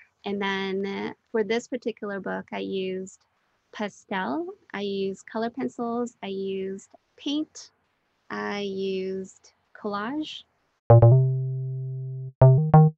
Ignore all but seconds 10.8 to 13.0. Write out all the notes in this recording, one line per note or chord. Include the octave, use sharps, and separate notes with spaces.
A#2
A#2
C3
C3
D#3
D#3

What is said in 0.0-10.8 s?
And then uh, for this particular book, I used pastel, I used color pencils, I used paint, I used collage,